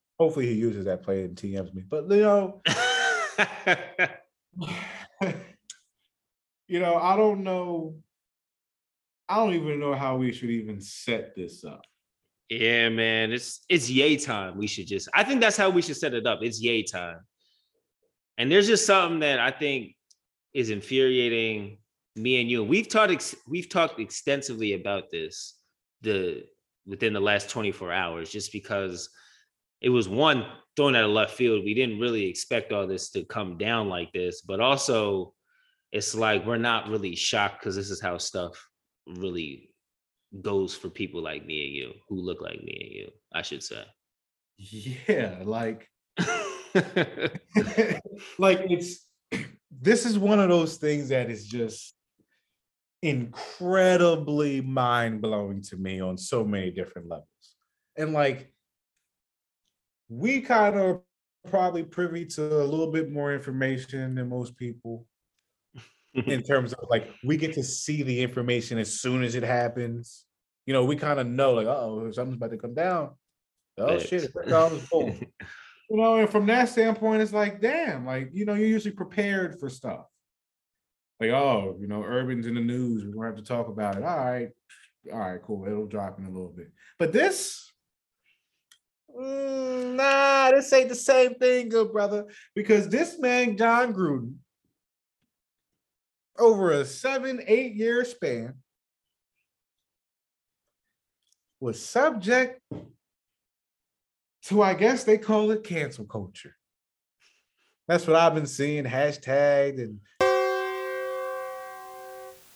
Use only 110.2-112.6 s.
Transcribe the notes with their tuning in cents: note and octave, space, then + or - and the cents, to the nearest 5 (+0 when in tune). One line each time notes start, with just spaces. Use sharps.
F#4 +40 C5 +0 D6 +0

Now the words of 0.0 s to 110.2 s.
Hopefully, he uses that play and TMs me. But you know, you know, I don't know. I don't even know how we should even set this up. Yeah, man, it's it's yay time. We should just. I think that's how we should set it up. It's yay time. And there's just something that I think is infuriating me and you. We've talked ex- we've talked extensively about this the within the last 24 hours, just because it was one thrown out of left field. We didn't really expect all this to come down like this, but also it's like we're not really shocked because this is how stuff really goes for people like me and you who look like me and you, I should say. Yeah, like like it's this is one of those things that is just incredibly mind-blowing to me on so many different levels. And like we kind of probably privy to a little bit more information than most people in terms of like we get to see the information as soon as it happens. You know, we kind of know like, oh, something's about to come down. Oh shit, comes boom. You know, and from that standpoint, it's like, damn, like, you know, you're usually prepared for stuff. Like, oh, you know, Urban's in the news. We're gonna have to talk about it. All right. All right, cool. It'll drop in a little bit. But this, Mm, nah, this ain't the same thing, good brother. Because this man, John Gruden, over a seven, eight year span, was subject to, I guess they call it cancel culture. That's what I've been seeing, hashtagged, and